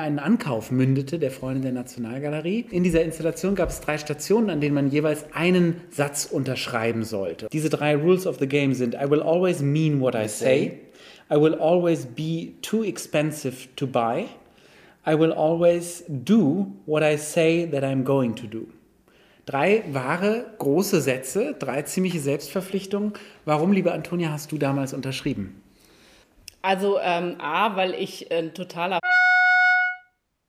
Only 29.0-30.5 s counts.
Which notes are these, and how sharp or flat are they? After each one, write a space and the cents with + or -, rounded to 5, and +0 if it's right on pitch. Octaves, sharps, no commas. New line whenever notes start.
F#5 -25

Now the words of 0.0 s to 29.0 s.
einen Ankauf mündete der Freunde der Nationalgalerie. In dieser Installation gab es drei Stationen, an denen man jeweils einen Satz unterschreiben sollte. Diese drei Rules of the Game sind I will always mean what I say. I will always be too expensive to buy. I will always do what I say that I'm going to do. Drei wahre, große Sätze, drei ziemliche Selbstverpflichtungen. Warum, liebe Antonia, hast du damals unterschrieben? Also ähm, A, weil ich ein totaler